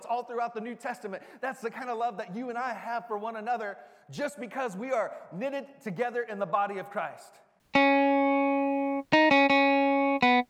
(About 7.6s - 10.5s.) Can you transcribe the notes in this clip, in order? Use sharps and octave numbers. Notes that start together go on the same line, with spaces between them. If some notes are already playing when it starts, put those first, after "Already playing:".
C#4
D#4
C#4
C#4
B3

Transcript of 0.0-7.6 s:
It's all throughout the New Testament. That's the kind of love that you and I have for one another just because we are knitted together in the body of Christ.